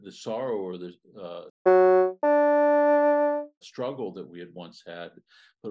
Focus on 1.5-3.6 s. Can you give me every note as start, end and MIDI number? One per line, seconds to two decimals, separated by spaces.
1.66 2.06 54
2.23 3.40 62